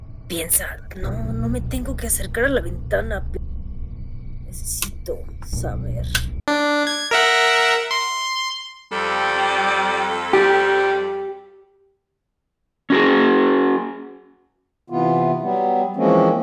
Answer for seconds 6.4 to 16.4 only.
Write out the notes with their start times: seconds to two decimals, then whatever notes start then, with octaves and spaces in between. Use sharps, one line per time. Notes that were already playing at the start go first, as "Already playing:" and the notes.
6.48 D4
6.87 G#6
7.11 A#4 E5 F#5
7.91 C6
8.92 F2 G3 A4
10.33 G3 G4
12.90 C#4 F#4 G#4
14.90 C3 E3 B3 F4
15.42 F#3 G3 B3
15.96 E3 F3 G#3 A#3 C4 C#4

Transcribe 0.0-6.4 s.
piensa, no, no me tengo que acercar a la ventana. Necesito saber.